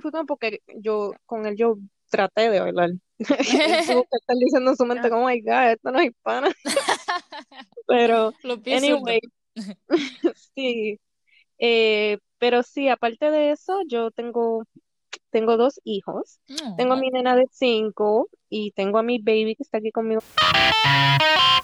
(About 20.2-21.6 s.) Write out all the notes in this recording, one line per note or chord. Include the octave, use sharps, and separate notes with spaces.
E3 D#5
E4 G4
A4
C#3
D#4
F#4 C5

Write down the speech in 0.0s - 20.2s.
fui con porque yo, con él yo traté de bailar. Él tuvo que estar diciendo en su mente, como, oh my God, esto no es hispana. Pero, anyway, sí. Eh, pero sí, aparte de eso, yo tengo, tengo dos hijos. zurdos. Tengo a mi nena de cinco y tengo a mi baby que está aquí conmigo